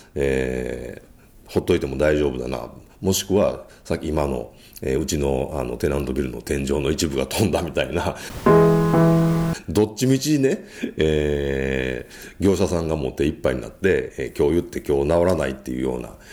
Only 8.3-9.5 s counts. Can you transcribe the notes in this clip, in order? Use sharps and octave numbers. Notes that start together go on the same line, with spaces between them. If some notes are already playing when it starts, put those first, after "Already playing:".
E3 G#3
E3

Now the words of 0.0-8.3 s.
えー、ほっといても大丈夫だな。もしくは、さっき今の、えー、うちのあのテナントビルの天井の一部が飛んだみたいな、